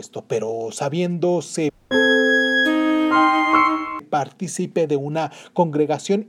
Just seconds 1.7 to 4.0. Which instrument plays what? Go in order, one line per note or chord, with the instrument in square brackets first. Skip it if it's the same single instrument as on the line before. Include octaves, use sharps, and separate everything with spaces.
[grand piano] C4 A4 [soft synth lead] G#6
[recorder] D#4
[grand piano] G5 F6 [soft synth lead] C6
[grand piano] C#6 E6 C#7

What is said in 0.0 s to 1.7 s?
esto, pero sabiéndose